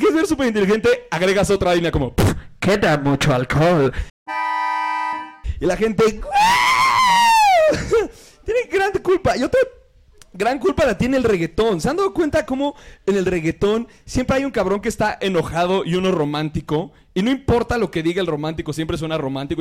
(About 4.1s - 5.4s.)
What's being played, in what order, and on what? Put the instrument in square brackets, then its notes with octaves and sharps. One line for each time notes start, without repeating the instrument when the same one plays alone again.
[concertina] D#4 G5 A5 B5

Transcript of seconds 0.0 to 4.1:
quieres ver súper inteligente, agregas otra línea como queda mucho alcohol.